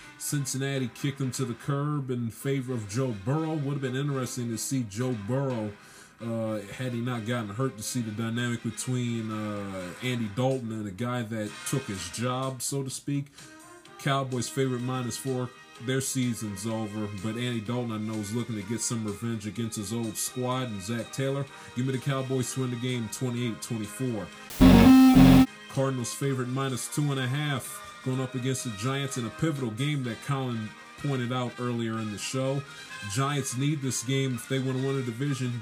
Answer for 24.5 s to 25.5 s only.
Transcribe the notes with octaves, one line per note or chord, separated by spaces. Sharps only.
F#1 F#2 C#3 C4
A#3
C4
F#1 F#2 C#3 C4